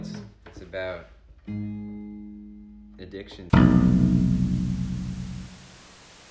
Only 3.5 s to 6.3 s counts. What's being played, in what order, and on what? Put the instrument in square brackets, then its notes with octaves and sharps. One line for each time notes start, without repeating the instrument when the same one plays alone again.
[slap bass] F1 B1